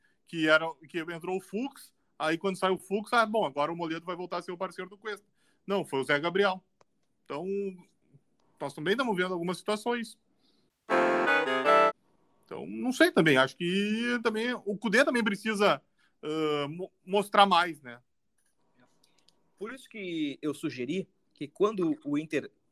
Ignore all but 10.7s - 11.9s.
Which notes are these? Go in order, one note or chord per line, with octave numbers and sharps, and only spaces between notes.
D#2 F3 A3 C4 F4
D#3 C#4 D#4 B4
C3 G#4
E3 G3 D4 A4 E5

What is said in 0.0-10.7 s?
Que era que entrou o Fux, aí quando sai o Fux, ah, bom, agora o Moledo vai voltar a ser o parceiro do Cuesta. Não, foi o Zé Gabriel. Então, nós também estamos vendo algumas situações.